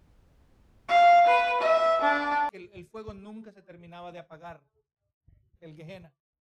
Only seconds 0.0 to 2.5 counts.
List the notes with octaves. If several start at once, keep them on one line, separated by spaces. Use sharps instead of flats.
F5
B4
E5
D4